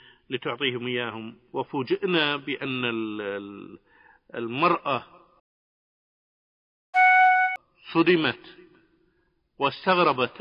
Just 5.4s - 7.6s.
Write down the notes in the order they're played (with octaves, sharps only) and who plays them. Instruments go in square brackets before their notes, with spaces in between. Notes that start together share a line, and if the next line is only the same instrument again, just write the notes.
[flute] F#5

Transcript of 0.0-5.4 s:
لتعطيهم إياهم. وفوجئنا بأن المرأة